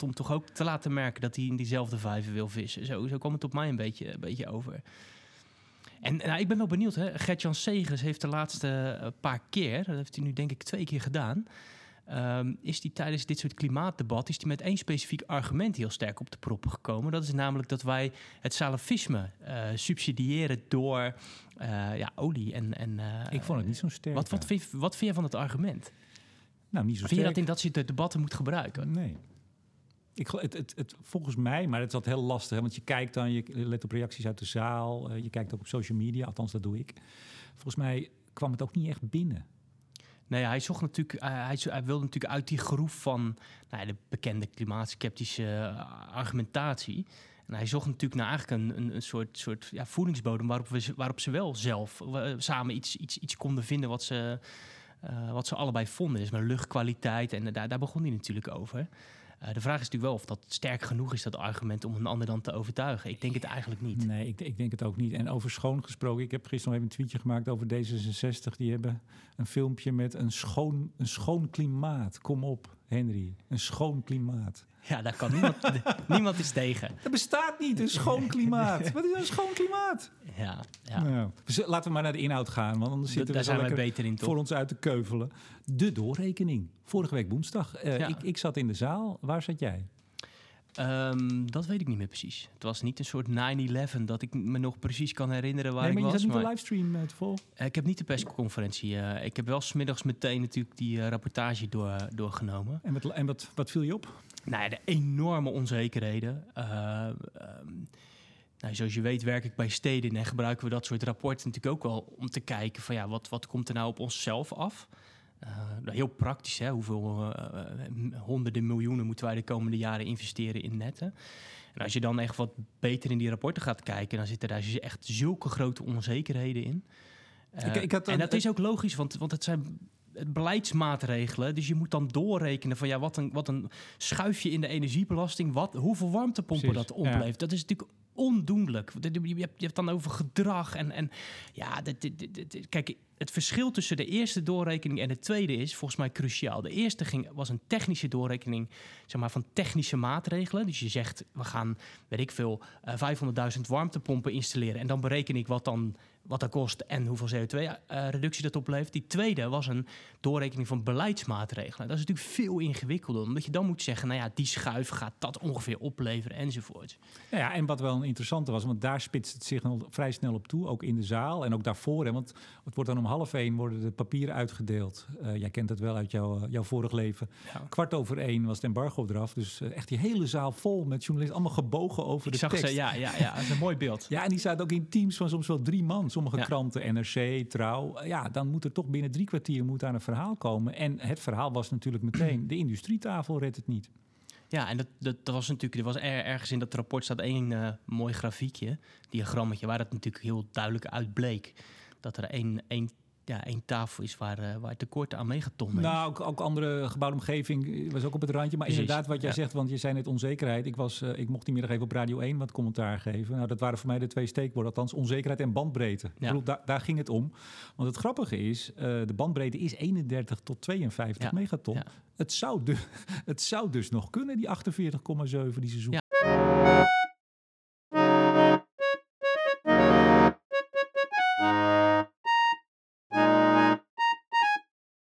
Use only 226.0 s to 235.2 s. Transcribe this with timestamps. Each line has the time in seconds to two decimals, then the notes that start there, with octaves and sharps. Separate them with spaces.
226.13 C#5
226.22 D#2 C#3 F#3 D#5
226.64 F#5
227.94 C#3 F#3 D#4 D#5
228.37 D#5
228.81 C#5
229.23 C#5
229.35 D#5
229.46 C#5
229.67 D#2 C#3 F#3 A#3 D#4 D#5
229.78 C#5
229.89 D#5
230.53 C#5
230.75 C#5
230.96 C#5
231.12 G#5
231.18 F#5
231.40 G#2 G#3 D#4
232.26 A#5
233.12 A#2 G#3 D#4 G#5
233.56 G#5
233.99 A#5
234.33 A#5
234.42 G#5